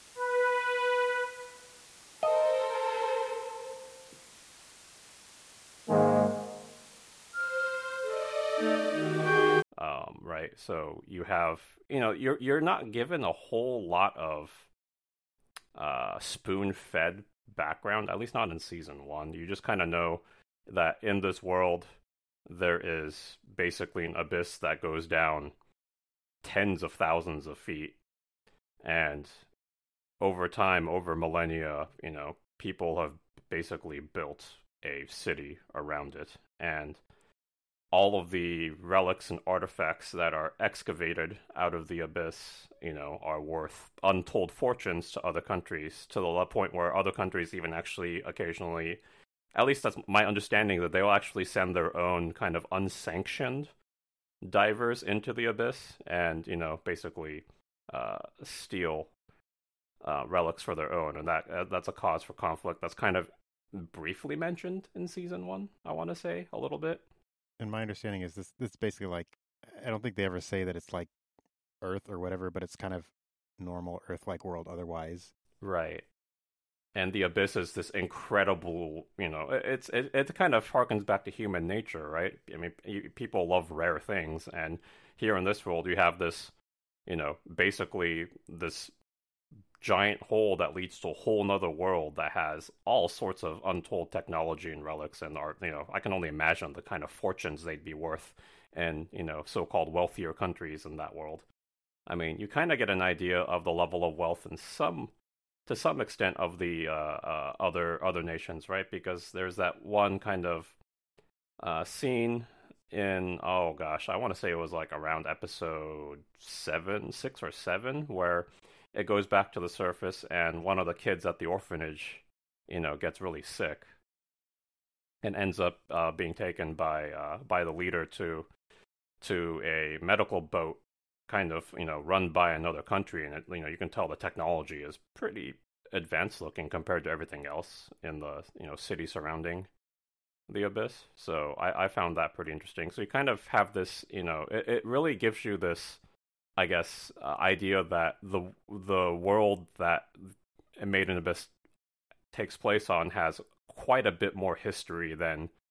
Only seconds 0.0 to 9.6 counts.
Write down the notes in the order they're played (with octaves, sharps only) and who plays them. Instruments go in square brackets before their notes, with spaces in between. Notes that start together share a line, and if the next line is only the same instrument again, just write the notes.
[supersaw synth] B4
[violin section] A4 A#4 C5 [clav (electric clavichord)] D#5
[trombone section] G#2 D#3 G#3 A#3
[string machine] C5 [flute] F6
[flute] A4 [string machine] D5 D#5
[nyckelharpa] A3 D#4
[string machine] D#3 F#4 G4 [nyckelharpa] D#4
[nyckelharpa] G#4 G5 [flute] C#6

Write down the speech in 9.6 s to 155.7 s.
Um, right, so you have you know you're you're not given a whole lot of uh, spoon fed background, at least not in season one. You just kind of know that in this world, there is basically an abyss that goes down tens of thousands of feet. And over time, over millennia, you know, people have basically built a city around it. And all of the relics and artifacts that are excavated out of the abyss, you know, are worth untold fortunes to other countries to the point where other countries even actually occasionally, at least that's my understanding, that they'll actually send their own kind of unsanctioned divers into the abyss and, you know, basically uh, steal uh, relics for their own, and that uh, that's a cause for conflict. That's kind of briefly mentioned in season one. I want to say a little bit and my understanding is this this basically like I don't think they ever say that it's like Earth or whatever, but it's kind of normal Earth like world otherwise. Right. And the abyss is this incredible, you know, it's it, it kind of harkens back to human nature, right? I mean, people love rare things, and here in this world, you have this, you know, basically this giant hole that leads to a whole nother world that has all sorts of untold technology and relics and art. You know, I can only imagine the kind of fortunes they'd be worth in, you know, so called wealthier countries in that world. I mean, you kind of get an idea of the level of wealth in some to some extent of the uh, uh, other other nations, right? Because there's that one kind of uh, scene in oh gosh, I want to say it was like around episode seven, six or seven, where it goes back to the surface, and one of the kids at the orphanage, you know, gets really sick and ends up uh, being taken by uh, by the leader to to a medical boat, kind of you know run by another country, and it, you know you can tell the technology is pretty advanced looking compared to everything else in the you know city surrounding the abyss. So I, I found that pretty interesting. So you kind of have this, you know, it, it really gives you this I guess, uh, idea that the the world that Made in Abyss takes place on has quite a bit more history than